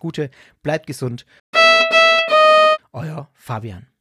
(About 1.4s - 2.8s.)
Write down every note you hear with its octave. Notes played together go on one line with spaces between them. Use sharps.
E5
E5
D#5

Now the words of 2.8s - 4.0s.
Euer Fabian.